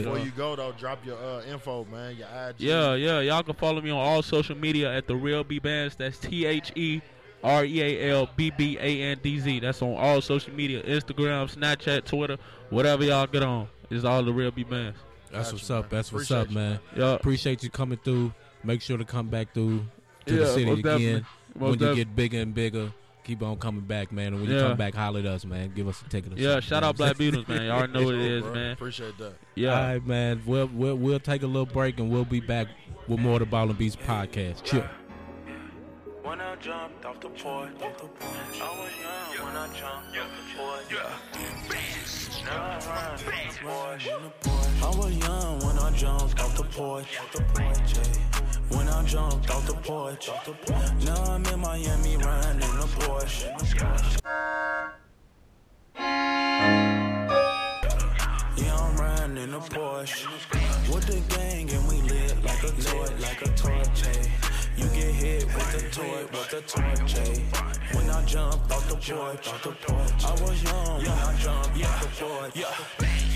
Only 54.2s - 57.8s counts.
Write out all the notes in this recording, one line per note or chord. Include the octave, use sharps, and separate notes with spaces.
D#4 C#5 F5
C#4 F4
G#2 A6
C#5 G5 D6 D#6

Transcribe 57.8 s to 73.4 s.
Yeah, I'm riding in the Porsche. With the gang and we lit like a torch, like a torch. yeah. You get hit with the torch, with the torch. yeah. When I jumped off the porch. I was young when I jumped off the porch.